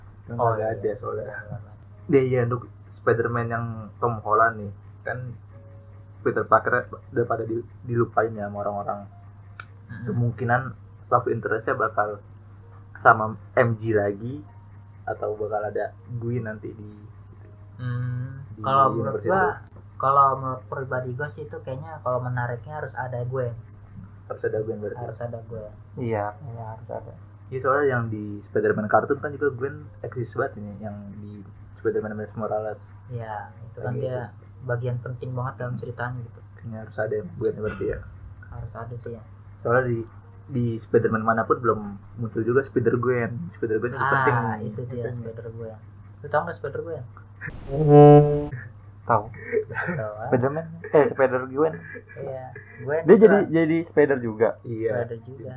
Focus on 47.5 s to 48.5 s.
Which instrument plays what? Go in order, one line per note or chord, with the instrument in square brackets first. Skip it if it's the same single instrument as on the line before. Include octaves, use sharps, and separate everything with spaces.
[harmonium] C#3
D#3
D3